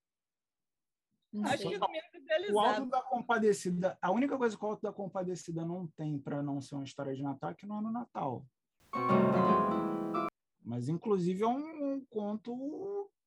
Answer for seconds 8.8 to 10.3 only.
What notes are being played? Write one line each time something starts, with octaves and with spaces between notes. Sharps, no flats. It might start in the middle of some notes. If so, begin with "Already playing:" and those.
B2 C4 C#6
F#2 A2 C3 D#3 G3
F#2 F#3 F4 B5 C6
F2 E3 G#3 B3 G#4 G5
E4
F4 E5 D6 E6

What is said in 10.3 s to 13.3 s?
Mas, inclusive, é um, um conto